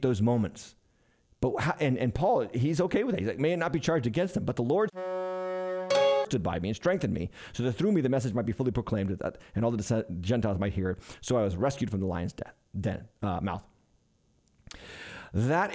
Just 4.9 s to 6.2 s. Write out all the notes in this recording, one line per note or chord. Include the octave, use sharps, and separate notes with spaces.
F#3
G#4 C#5